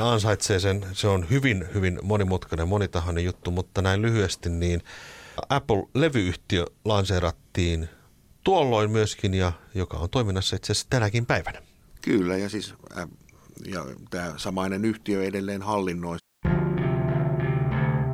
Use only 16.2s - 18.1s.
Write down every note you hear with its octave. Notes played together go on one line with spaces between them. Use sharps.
D2 F3
C3
D2
C3
D2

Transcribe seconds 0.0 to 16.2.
ansaitsee sen. Se on hyvin, hyvin monimutkainen, monitahoinen juttu, mutta näin lyhyesti niin Apple-levyyhtiö lanseerattiin tuolloin myöskin, ja joka on toiminnassa itse asiassa tänäkin päivänä. Kyllä, ja siis ja tämä samainen yhtiö edelleen hallinnoi